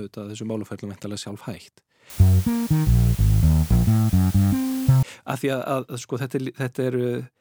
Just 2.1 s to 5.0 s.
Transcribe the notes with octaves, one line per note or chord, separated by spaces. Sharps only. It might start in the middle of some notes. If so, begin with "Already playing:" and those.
F#2
A#3
D#3
A#1
G#1
D#2
A#1
A2
F#2
G2
C4
C3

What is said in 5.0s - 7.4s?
af því að, að sko, þetta, er, þetta, er,